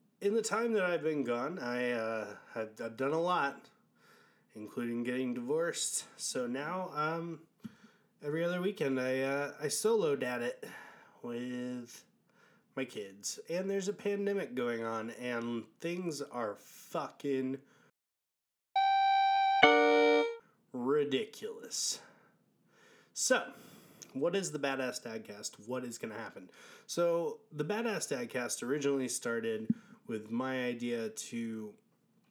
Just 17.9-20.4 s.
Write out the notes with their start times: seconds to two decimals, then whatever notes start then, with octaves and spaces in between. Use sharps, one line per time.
18.76 G5
19.63 D4 A#4 F#5